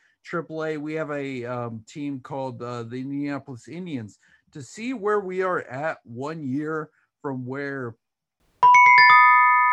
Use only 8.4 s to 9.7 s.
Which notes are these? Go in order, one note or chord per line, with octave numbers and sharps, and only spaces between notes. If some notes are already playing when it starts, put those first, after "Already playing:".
B5
C#7
C7
A6
D#6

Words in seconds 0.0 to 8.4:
AAA, we have a um, team called uh, the Indianapolis Indians. To see where we are at one year from where